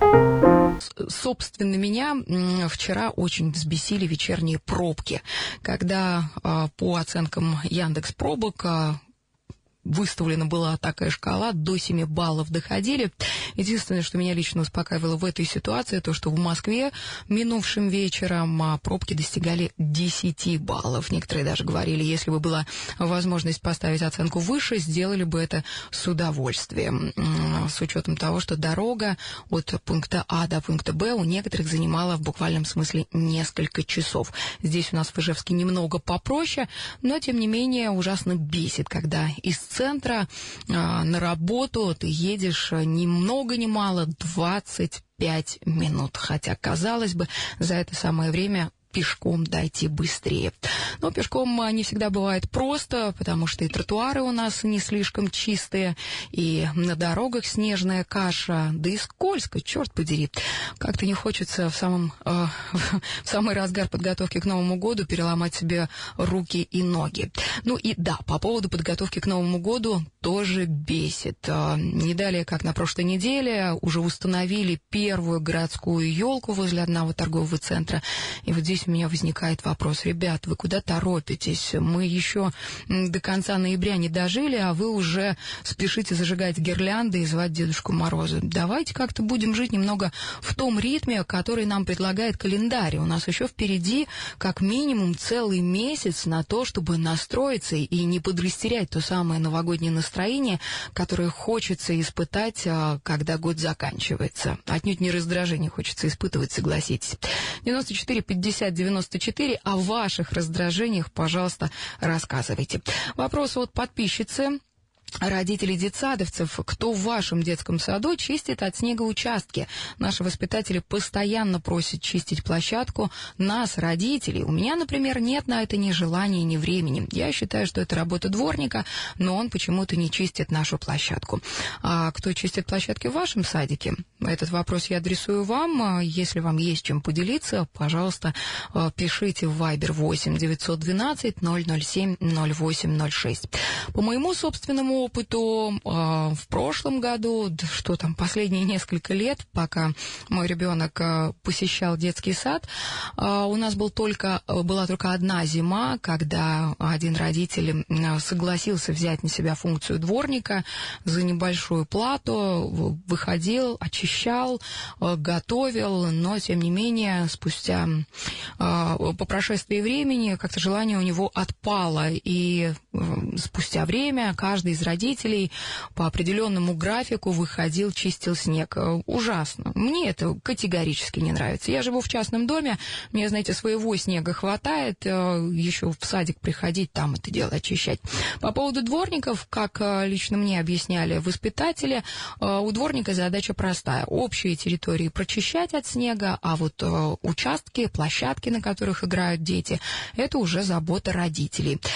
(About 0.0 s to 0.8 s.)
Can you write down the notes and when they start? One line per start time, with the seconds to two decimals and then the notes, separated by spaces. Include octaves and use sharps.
0.02 G#4
0.13 C3 A#4
0.41 F3 C4 D#4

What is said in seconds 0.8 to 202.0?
собственно, меня вчера очень взбесили вечерние пробки, когда а, по оценкам Яндекс пробок а, выставлена была такая шкала, до 7 баллов доходили. Единственное, что меня лично успокаивало в этой ситуации, то, что в Москве минувшим вечером а, пробки достигали 10 баллов. Некоторые даже говорили, если бы была возможность поставить оценку выше, сделали бы это с удовольствием. С учетом того, что дорога от пункта А до пункта Б у некоторых занимала в буквальном смысле несколько часов. Здесь у нас в Ижевске немного попроще, но, тем не менее, ужасно бесит, когда из центра а, на работу ты едешь ни много ни мало 25 минут. Хотя, казалось бы, за это самое время пешком дойти быстрее. Но пешком не всегда бывает просто, потому что и тротуары у нас не слишком чистые, и на дорогах снежная каша, да и скользко, черт подери. Как-то не хочется в, самом, э, в самый разгар подготовки к Новому году переломать себе руки и ноги. Ну и да, по поводу подготовки к Новому году тоже бесит. А, не далее, как на прошлой неделе, уже установили первую городскую елку возле одного торгового центра. И вот здесь у меня возникает вопрос. Ребят, вы куда торопитесь? Мы еще до конца ноября не дожили, а вы уже спешите зажигать гирлянды и звать Дедушку Мороза. Давайте как-то будем жить немного в том ритме, который нам предлагает календарь. У нас еще впереди как минимум целый месяц на то, чтобы настроиться и не подрастерять то самое новогоднее настроение, которое хочется испытать, а, когда год заканчивается. Отнюдь не раздражение хочется испытывать, согласитесь. 94 50 94. О ваших раздражениях, пожалуйста, рассказывайте. Вопрос от подписчицы родителей детсадовцев, кто в вашем детском саду чистит от снега участки. Наши воспитатели постоянно просят чистить площадку нас, родителей. У меня, например, нет на это ни желания, ни времени. Я считаю, что это работа дворника, но он почему-то не чистит нашу площадку. А кто чистит площадки в вашем садике? Этот вопрос я адресую вам. Если вам есть чем поделиться, пожалуйста, пишите в Viber 8 912 007 08 06. По моему собственному опыту а, в прошлом году, что там, последние несколько лет, пока мой ребенок а, посещал детский сад, а, у нас был только, была только одна зима, когда один родитель согласился взять на себя функцию дворника за небольшую плату, выходил, очищал, готовил, но, тем не менее, спустя, по прошествии времени, как-то желание у него отпало, и спустя время каждый из родителей родителей по определенному графику выходил, чистил снег. Э, ужасно. Мне это категорически не нравится. Я живу в частном доме, мне, знаете, своего снега хватает, э, еще в садик приходить, там это дело очищать. По поводу дворников, как э, лично мне объясняли воспитатели, у дворника задача простая. Общие территории прочищать от снега, а вот участки, площадки, на которых играют дети, это уже забота родителей.